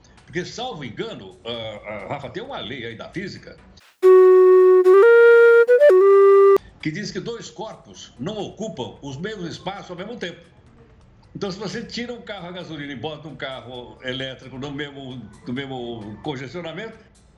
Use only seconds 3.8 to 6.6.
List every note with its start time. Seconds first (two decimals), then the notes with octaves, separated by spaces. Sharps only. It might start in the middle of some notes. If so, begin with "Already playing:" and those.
4.03 F#4
4.85 F#4
4.94 G4
5.03 A#4
5.68 B4
5.80 D5
5.90 F#4
6.01 G4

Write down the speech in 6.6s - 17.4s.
que diz que dois corpos não ocupam os mesmos espaços ao mesmo tempo. Então, se você tira um carro a gasolina e bota um carro elétrico no mesmo, no mesmo congestionamento,